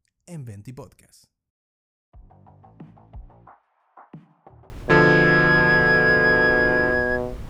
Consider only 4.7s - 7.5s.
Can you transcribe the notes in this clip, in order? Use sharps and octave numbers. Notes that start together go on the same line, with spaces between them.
B2 D3 F3 A4 G#6